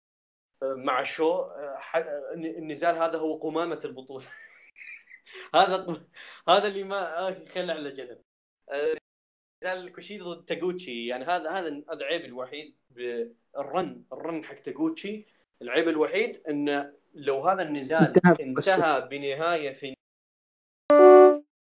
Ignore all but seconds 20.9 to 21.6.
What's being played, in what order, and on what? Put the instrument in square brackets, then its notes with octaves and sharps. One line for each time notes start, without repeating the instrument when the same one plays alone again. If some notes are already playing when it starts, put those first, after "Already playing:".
Already playing: [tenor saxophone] D4
[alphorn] F#4